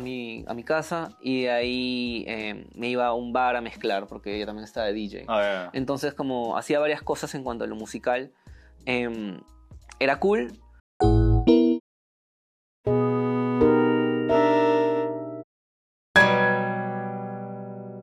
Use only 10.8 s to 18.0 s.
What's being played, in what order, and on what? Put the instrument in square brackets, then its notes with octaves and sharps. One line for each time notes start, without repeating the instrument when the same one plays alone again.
[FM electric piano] G#1 A2 E4 G#4 F#5
B3 E4 A#4
[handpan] B2 G#4 D#5 [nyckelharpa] B3
[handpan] D#4 G4 A#4
[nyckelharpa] D4 A#4 [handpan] E5
[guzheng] B2 F#3 G3 [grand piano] G#6